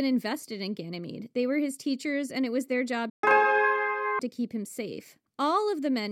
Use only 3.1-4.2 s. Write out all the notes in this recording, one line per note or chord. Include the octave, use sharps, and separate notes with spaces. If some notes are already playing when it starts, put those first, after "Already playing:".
G#4 C5 G#5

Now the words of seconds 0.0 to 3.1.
invested in Ganymede. They were his teachers, and it was their job